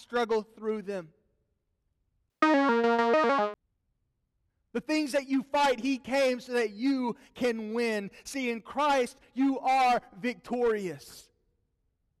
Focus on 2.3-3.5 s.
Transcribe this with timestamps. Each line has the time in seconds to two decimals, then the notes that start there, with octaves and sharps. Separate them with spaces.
2.42 D#4
2.54 C#4
2.69 A#3
2.84 A#3
2.98 A#3
3.13 D#4
3.24 A#3
3.29 C#4
3.38 G#3